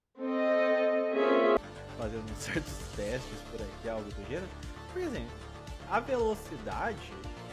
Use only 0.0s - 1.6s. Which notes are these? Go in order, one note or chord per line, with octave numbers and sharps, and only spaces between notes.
C4 A4 D#5
A#3 C4 C#4 F4 G#4 E5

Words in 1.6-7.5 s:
fazendo certos testes por aqui, algo do gênero? Por exemplo, a velocidade